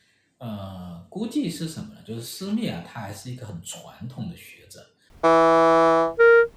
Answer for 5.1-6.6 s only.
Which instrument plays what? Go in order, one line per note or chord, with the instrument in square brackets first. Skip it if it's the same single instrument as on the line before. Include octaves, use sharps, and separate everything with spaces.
[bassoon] E3
[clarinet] A#4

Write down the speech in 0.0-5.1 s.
呃，估计是什么呢？就是施密啊，他还是一个很传统的学者，